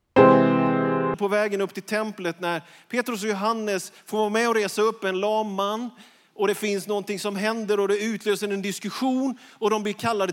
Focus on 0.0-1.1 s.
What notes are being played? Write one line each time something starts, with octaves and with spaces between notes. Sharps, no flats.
C3 E3 G#3 C4 C5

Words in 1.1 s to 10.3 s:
på vägen upp till templet när Petrus och Johannes får vara med och resa upp en lam man och det finns någonting som händer och det utlöser en diskussion och de blir kallade